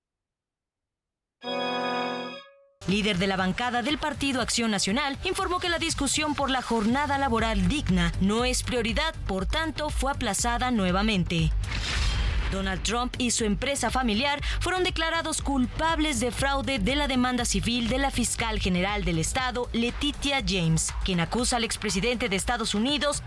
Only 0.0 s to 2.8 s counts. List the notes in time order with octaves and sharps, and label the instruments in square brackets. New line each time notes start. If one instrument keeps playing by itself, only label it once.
[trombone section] C3 F3 B3 [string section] C#5 D#6 G#6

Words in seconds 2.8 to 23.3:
líder de la bancada del Partido Acción Nacional, informó que la discusión por la jornada laboral digna no es prioridad, por tanto fue aplazada nuevamente. Donald Trump y su empresa familiar fueron declarados culpables de fraude de la demanda civil de la fiscal general del estado, Letitia James, quien acusa al expresidente de Estados Unidos